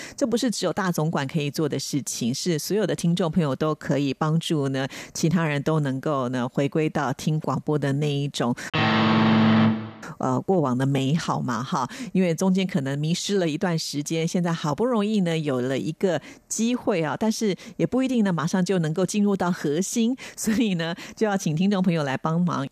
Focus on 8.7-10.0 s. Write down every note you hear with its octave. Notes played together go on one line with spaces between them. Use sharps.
A2 D#3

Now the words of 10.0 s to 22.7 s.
呃过往的美好嘛哈。因为中间可能迷失了一段时间，现在好不容易呢有了一个机会啊，但是也不一定呢马上就能够进入到核心，所以呢就要请听众朋友来帮忙。